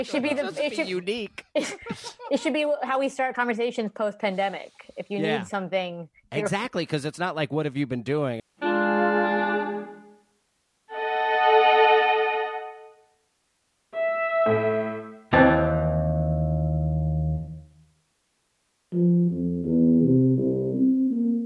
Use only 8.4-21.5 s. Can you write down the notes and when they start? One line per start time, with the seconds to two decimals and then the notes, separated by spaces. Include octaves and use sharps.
8.62 G#3 D4 F4 G#4
10.94 A4 D#5 F#5
13.94 E5
14.46 A2
15.33 D#2 E3 C4 A5
18.93 F3
19.31 F2
19.64 E2
20.02 C3
20.37 C2
20.74 C4
21.11 A#3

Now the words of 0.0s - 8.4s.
it should be the. Just It be should, unique. it should be how we start conversations post pandemic. If you Yeah. need something, you're- Exactly, because it's not like what have you been doing.